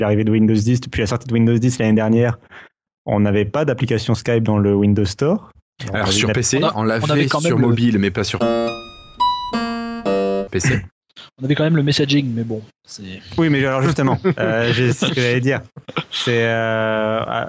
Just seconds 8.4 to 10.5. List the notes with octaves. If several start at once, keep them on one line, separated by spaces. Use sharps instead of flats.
A#2
D#6
B5
A#3
G2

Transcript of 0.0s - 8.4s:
l'arrivée de Windows 10, depuis la sortie de Windows 10 l'année dernière, on n'avait pas d'application Skype dans le Windows Store. On Alors sur PC, on l'avait avait quand sur même le- mobile, mais pas sur